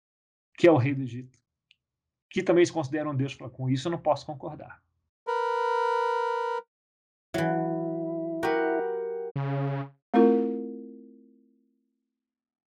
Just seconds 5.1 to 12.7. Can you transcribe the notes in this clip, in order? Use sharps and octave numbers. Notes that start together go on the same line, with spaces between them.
A#4 B4
E3 F#3 E4
F#4 G4 A#4 B4 F#5
C#3
A3 C4 E4 F4 A#4